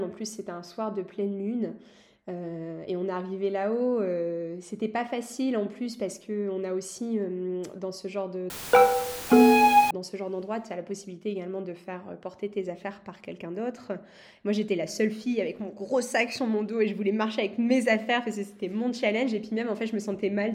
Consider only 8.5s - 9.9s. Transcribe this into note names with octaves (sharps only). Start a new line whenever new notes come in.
B4 G5 E6
B3 A4 G#5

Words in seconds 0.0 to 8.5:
En plus, c'était un soir de pleine lune. Euh, et on est arrivé là-haut, euh, c'était pas facile en plus parce que on a aussi euh, dans ce genre de